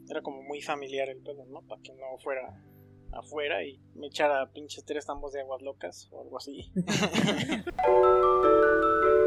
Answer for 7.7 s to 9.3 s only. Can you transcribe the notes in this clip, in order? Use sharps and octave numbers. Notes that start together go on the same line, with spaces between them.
F#5
F#4 B4 D5 A5
E6
D6
E4 A4 D5 E6
F#6
E6
F#4 A4 D5 E6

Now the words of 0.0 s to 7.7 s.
Era como muy familiar el pedo, ¿no? Para que no fuera afuera y me echara pinches tres tambos de aguas locas o algo así.